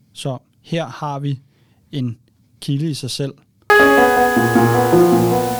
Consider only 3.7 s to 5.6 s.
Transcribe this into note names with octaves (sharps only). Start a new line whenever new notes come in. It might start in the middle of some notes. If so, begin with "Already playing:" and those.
Already playing: G#4
C#4
B3
B3
A#2
A#2
B3
F3
A#2
B3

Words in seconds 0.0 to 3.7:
Så her har vi en kilde i sig selv,